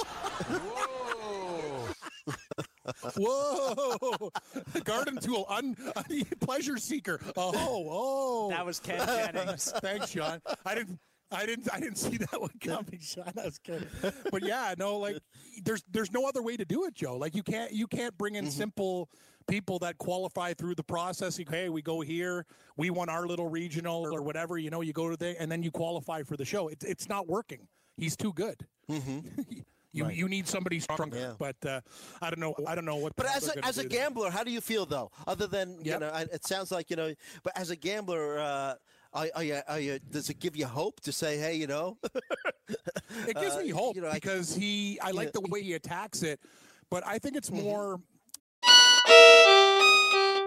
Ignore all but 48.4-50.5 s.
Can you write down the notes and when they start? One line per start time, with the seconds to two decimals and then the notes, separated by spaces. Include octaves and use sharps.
48.64 B5 F#6
49.06 A#4 E5
49.46 G4
49.79 D#6
50.12 G4